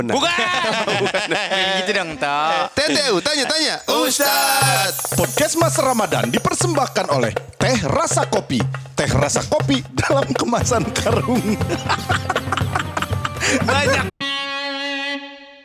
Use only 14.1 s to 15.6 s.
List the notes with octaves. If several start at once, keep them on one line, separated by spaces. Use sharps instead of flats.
C#4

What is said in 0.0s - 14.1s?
benar. Bukan. gitu dong, Toh. TTU tanya-tanya. Ustadz. Podcast Mas Ramadan dipersembahkan oleh Teh Rasa Kopi. Teh Rasa Kopi dalam kemasan karung. Banyak